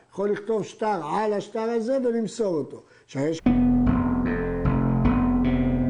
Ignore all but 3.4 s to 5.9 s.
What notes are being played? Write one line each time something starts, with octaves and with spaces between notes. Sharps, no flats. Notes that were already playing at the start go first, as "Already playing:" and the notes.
F1 B3
F1
F2
F1
F1 B3
C3